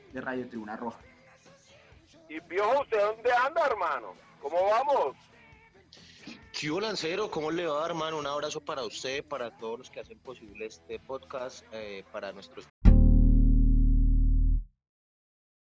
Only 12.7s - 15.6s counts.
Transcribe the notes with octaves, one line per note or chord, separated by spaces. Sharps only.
D#1 C4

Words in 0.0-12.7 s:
de Radio Tribuna Roja. ¿Y Piojo, usted dónde anda, hermano? ¿Cómo vamos? ¿Qué Lancero? ¿Cómo le va, hermano? Un abrazo para usted, para todos los que hacen posible este podcast, eh, para nuestros